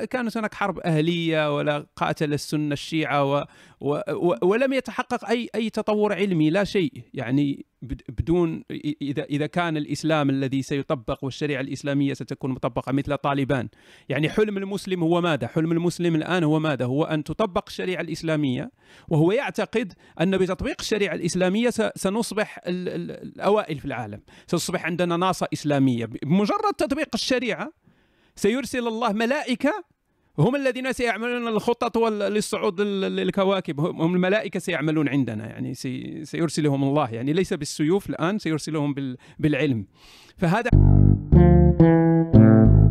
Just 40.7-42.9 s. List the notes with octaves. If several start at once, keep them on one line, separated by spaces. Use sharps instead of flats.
G1
D2 F3
E3
A2 C3
G#1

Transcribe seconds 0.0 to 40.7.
كانت هناك حرب أهلية ولا قاتل السنة الشيعة و... و... و... ولم يتحقق أي أي تطور علمي لا شيء يعني بد- بدون إذا إذا كان الإسلام الذي سيطبق والشريعة الإسلامية ستكون مطبقة مثل طالبان يعني حلم المسلم هو ماذا؟ حلم المسلم الآن هو ماذا؟ هو أن تطبق الشريعة الإسلامية وهو يعتقد أن بتطبيق الشريعة الإسلامية سنصبح ال- ال- الأوائل في العالم ستصبح عندنا ناصة إسلامية بمجرد تطبيق الشريعة سيرسل الله ملائكة هم الذين سيعملون الخطط للصعود لل- للكواكب هم الملائكة سيعملون عندنا يعني سي- سيرسلهم الله يعني ليس بالسيوف الآن سيرسلهم بال- بالعلم. فهذا